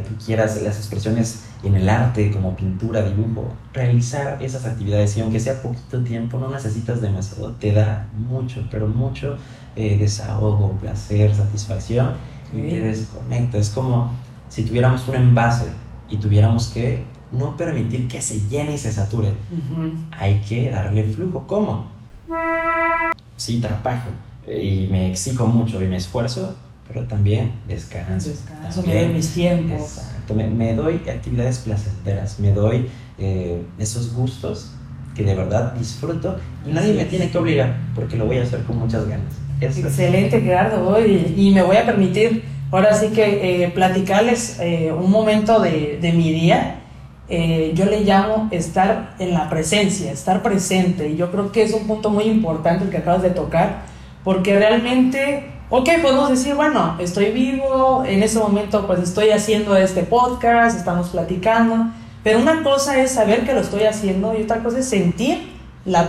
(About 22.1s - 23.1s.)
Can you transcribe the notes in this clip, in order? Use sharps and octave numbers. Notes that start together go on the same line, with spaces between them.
E4